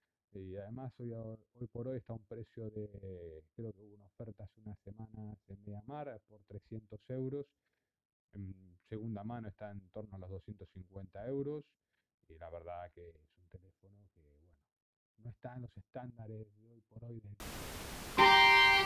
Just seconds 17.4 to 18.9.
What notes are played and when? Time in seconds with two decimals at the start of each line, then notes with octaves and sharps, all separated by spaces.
18.19 G4 A#5 C6